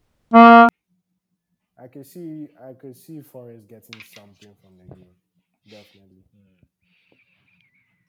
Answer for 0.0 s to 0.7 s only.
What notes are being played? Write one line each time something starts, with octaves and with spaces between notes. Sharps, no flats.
A#3